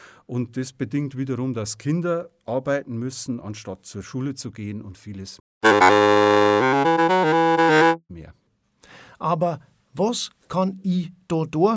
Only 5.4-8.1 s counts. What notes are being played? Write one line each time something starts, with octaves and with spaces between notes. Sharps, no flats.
A2
G#2
F#2
G#2
C3
C#3
E3
E3
F#3
D#3
E3
E3
D#3
E3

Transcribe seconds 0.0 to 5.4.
und das bedingt wiederum, dass Kinder arbeiten müssen, anstatt zur Schule zu gehen und vieles